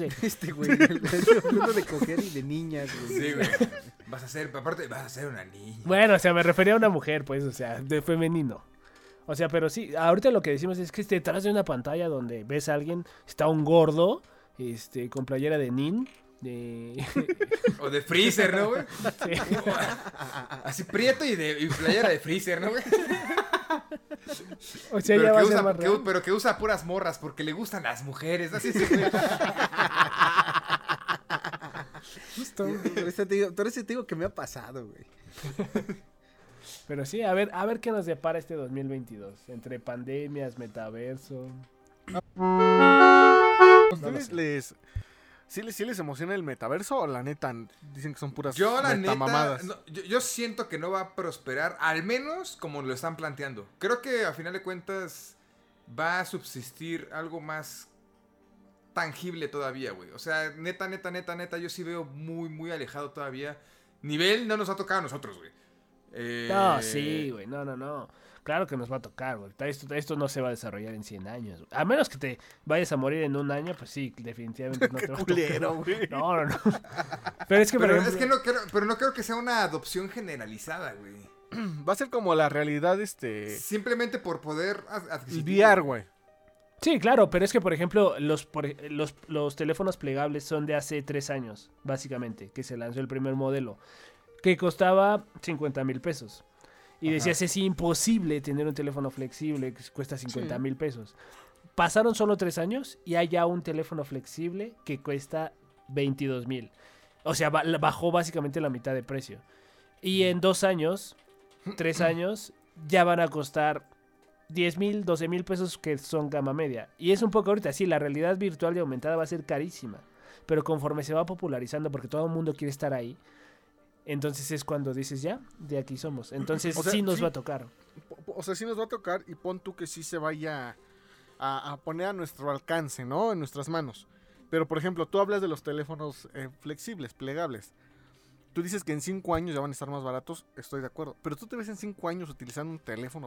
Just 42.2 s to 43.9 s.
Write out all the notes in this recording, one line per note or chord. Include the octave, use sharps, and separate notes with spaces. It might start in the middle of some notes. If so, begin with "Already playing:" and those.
F#3
A4
C#4
F#4
A4
A4
F#4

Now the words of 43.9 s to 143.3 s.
ustedes les... ¿Sí les, sí les emociona el metaverso o la neta dicen que son puras Yo, la neta, no, yo, yo siento que no va a prosperar, al menos como lo están planteando. Creo que a final de cuentas va a subsistir algo más tangible todavía, güey. O sea, neta, neta, neta, neta, yo sí veo muy, muy alejado todavía. Nivel no nos ha tocado a nosotros, güey. Eh, No, sí, güey, no, no, no. Claro que nos va a tocar, güey. Esto, esto no se va a desarrollar en 100 años. A menos que te vayas a morir en un año, pues sí, definitivamente no te va a culero, tocar. güey. No, no, no. Pero es que, Pero ejemplo, es que no creo, pero no creo que sea una adopción generalizada, güey. Va a ser como la realidad, este... Simplemente por poder ad- El adquisitivo. VR, güey. Sí, claro, pero es que, por ejemplo, los, por- los, los teléfonos plegables son de hace tres años, básicamente, que se lanzó el primer modelo, que costaba 50 mil pesos. Y decías, es imposible tener un teléfono flexible que cuesta 50 mil pesos. Pasaron solo tres años y hay ya un teléfono flexible que cuesta 22 mil. O sea, ba- bajó básicamente la mitad de precio. Y en dos años, tres años, ya van a costar 10 mil, 12 mil pesos que son gama media. Y es un poco ahorita, sí, la realidad virtual y aumentada va a ser carísima. Pero conforme se va popularizando, porque todo el mundo quiere estar ahí, entonces es cuando dices, ya, de aquí somos. Entonces O sea, sí nos sí. va a tocar. O sea, sí nos va a tocar y pon tú que sí se vaya a, a poner a nuestro alcance, ¿no? En nuestras manos. Pero, por ejemplo, tú hablas de los teléfonos eh, flexibles, plegables. Tú dices que en 5 años ya van a estar más baratos, estoy de acuerdo. Pero tú te ves en 5 años utilizando un teléfono